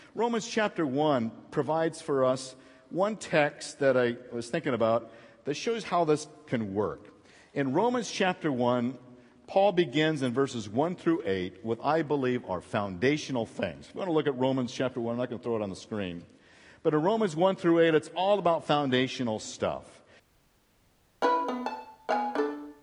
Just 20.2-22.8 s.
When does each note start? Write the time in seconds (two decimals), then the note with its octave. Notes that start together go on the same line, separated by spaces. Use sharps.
21.22 C#4 E4 B4
21.48 B3
21.66 A5
22.09 B3 F5 G#5
22.35 D4 A4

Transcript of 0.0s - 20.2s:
Romans chapter 1 provides for us one text that I was thinking about that shows how this can work. In Romans chapter 1, Paul begins in verses 1 through 8 with, I believe, are foundational things. If you want to look at Romans chapter 1, I'm not going to throw it on the screen. But in Romans 1 through 8, it's all about foundational stuff.